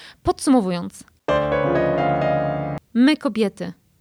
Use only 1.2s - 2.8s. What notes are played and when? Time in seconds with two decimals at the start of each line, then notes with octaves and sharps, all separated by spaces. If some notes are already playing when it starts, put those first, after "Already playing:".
1.28 D2 C5 D5
1.51 B4 C#5
1.64 C#3 F3
1.75 C#5 D#5
1.98 D2 D#5 F5
2.21 D#5 F5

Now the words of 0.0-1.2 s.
Podsumowując,